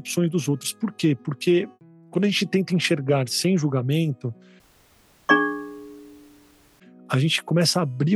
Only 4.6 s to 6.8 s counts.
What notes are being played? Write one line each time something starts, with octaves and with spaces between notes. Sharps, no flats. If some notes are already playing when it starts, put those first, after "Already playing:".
D4 G#4 D5 C#6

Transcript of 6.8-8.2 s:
a gente começa a abrir